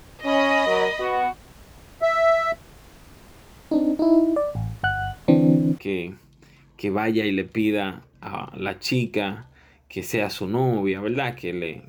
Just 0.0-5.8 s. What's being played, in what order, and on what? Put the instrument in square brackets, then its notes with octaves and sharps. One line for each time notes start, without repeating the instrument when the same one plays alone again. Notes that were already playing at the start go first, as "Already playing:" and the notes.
[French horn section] C#4 [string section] D#5 B5
[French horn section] F#3 A#4
B3 F#4
[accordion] E5
[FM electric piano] C4 D4 D#4
D#4 E4
D5
A1
G1 F#5 F#6
D3 E3 C4 D4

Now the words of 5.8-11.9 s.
que, que vaya y le pida a la chica que sea su novia, ¿verdad? Que le,